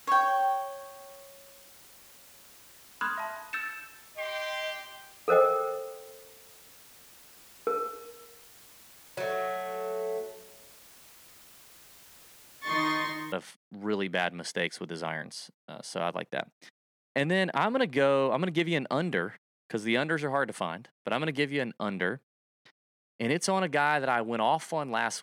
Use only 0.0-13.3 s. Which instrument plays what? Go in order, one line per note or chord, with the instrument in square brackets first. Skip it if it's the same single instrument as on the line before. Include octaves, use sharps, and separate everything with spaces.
[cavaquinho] C#5 G5
[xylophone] B5 C6 D#6 F6 F#6 G#6
E5 A5
E6 G6 A6 C#7 E7
[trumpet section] G4 G5 C6 [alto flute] D#5
[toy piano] A4 A#4 C5 D#5 G5
A#4
[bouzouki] F#3 A3
[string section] D#3 D#4 C6 C#6 A6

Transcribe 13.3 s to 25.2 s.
of really bad mistakes with his irons. Uh, so I like that. And then I'm going to go. I'm going to give you an under because the unders are hard to find, but I'm going to give you an under, and it's on a guy that I went off on last